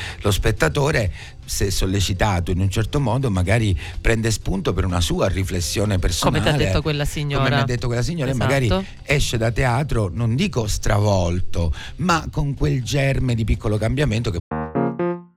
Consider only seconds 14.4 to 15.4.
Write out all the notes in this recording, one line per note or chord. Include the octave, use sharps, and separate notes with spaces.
D#2
C#3 F3 A#3
F3